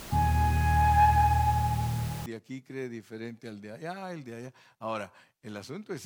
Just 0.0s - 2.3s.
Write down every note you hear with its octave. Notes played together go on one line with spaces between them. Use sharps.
D#1 D#2 G#5